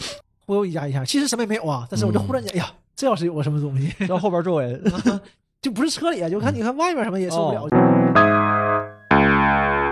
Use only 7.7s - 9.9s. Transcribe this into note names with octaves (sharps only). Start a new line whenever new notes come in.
B2 E3 F#3 C4
G#2 E5 D#6 G#6
C#2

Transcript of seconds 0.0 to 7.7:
忽悠一下一下，其实什么也没有啊，但是我就忽然间，哎呀，这要是有个什么东西，然后后边坐人，就不是车里啊，就看你看外面什么也受不了哦。